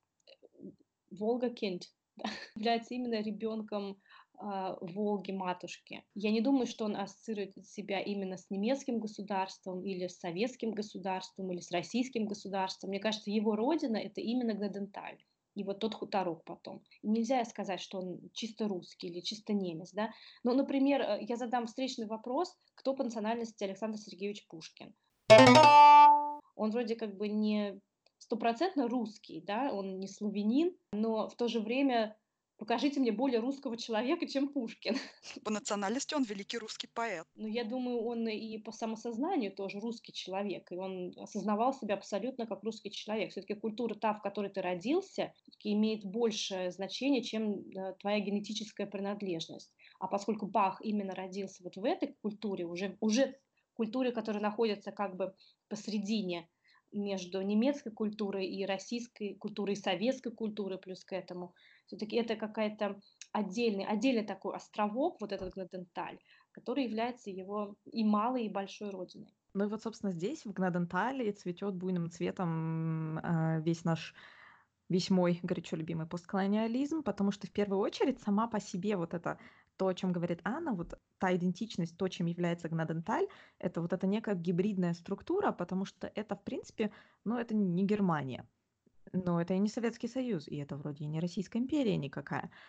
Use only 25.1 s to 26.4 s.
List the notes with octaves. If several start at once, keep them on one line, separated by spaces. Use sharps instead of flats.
A3
C4
B3
D#4
D4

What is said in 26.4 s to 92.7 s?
Он вроде как бы не стопроцентно русский, да, он не славянин, но в то же время Покажите мне более русского человека, чем Пушкин. По национальности он великий русский поэт. Ну, я думаю, он и по самосознанию тоже русский человек, и он осознавал себя абсолютно как русский человек. Все-таки культура та, в которой ты родился, имеет большее значение, чем э, твоя генетическая принадлежность. А поскольку Бах именно родился вот в этой культуре, уже, уже культуре, которая находится как бы посредине между немецкой культурой и российской культурой, и советской культурой плюс к этому. Все-таки это какая-то отдельный, отдельный такой островок, вот этот Гнаденталь, который является его и малой, и большой родиной. Ну и вот, собственно, здесь, в Гнадентале, цветет буйным цветом э, весь наш весь мой горячо любимый постколониализм, потому что в первую очередь сама по себе вот эта то, о чем говорит Анна, вот та идентичность, то, чем является гнаденталь, это вот эта некая гибридная структура, потому что это, в принципе, ну, это не Германия. Но это и не Советский Союз, и это вроде и не Российская империя никакая.